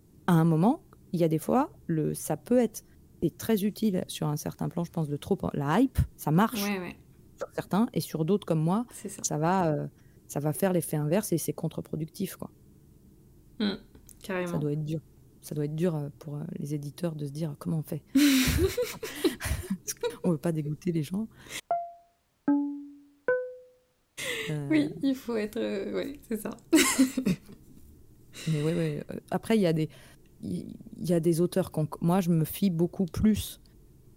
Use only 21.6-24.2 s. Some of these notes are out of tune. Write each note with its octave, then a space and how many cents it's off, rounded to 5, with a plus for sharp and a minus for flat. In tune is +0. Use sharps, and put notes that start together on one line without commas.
F5 -25
D4 -45
B4 +35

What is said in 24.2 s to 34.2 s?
Euh, oui, il faut être. oui, c'est ça. Mais ouais, ouais. Après, il y a des, il y a des auteurs. Moi, je me fie beaucoup plus